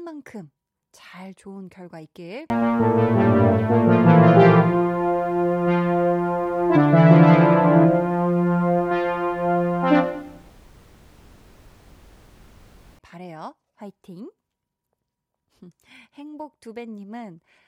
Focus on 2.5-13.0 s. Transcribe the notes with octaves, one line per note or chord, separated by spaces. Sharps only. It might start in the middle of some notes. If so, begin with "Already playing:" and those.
Already playing: A#2 A#3
A#2 A#3
A2 A3
A2 A3
G2 G3
G2 G3
A2 A3
A#2 A#3
F3 F4
E3 E4
F3 F4
G4
F3 F4
F3 F4
E4
D3 D4
E3 E4
E4
F3 F4
E4
F3 F4
F3 F4
C4
D4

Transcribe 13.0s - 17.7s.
바래요. 화이팅! 행복 두배님은